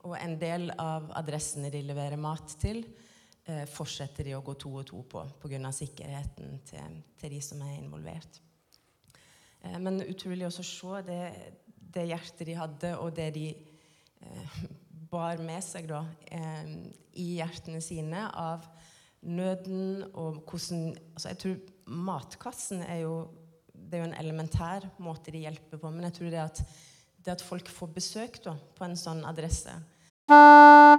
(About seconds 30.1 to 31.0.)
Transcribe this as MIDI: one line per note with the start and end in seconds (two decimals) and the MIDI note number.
30.30 30.94 62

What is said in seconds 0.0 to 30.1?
Og en del av adressene de leverer mat til, eh, fortsetter de å gå to og to på pga. sikkerheten til, til de som er involvert. Eh, Men utrolig også å se det, det hjertet de hadde, og det de eh, bar med seg da, eh, i hjertene sine av nøden og hvordan altså Jeg tror matkassen er jo det er jo en elementær måte de hjelper på, men jeg tror det at, det at folk får besøk da, på en sånn adresse